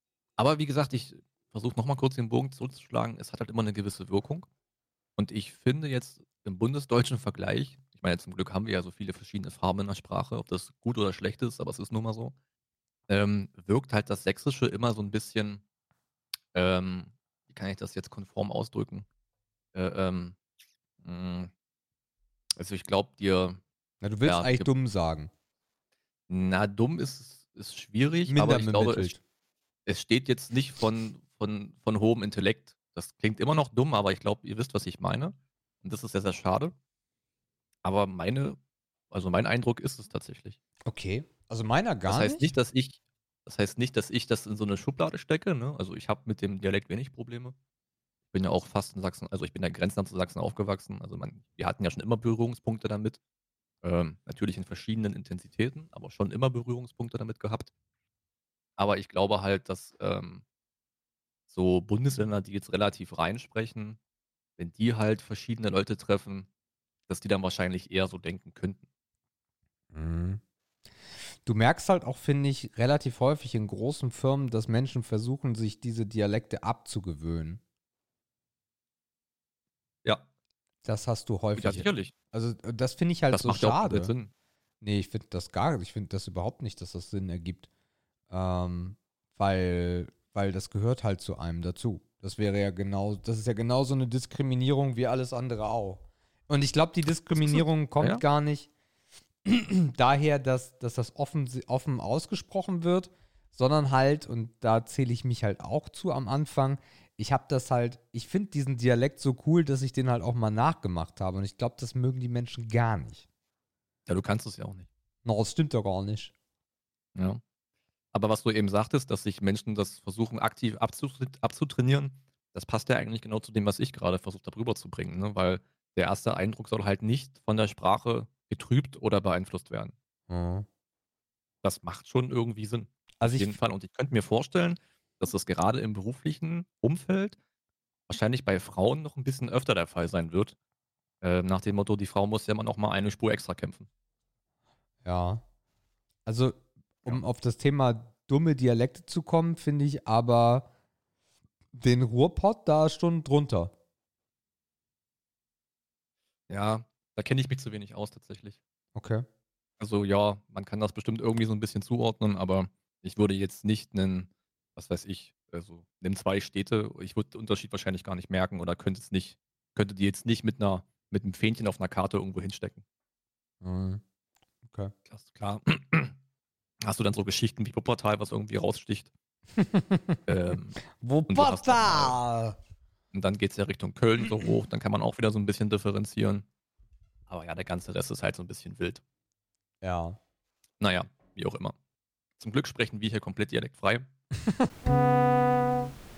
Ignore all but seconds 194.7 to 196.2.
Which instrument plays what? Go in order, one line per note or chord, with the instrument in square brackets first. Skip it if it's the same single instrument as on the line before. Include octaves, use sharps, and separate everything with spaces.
[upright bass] C#3 [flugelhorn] B3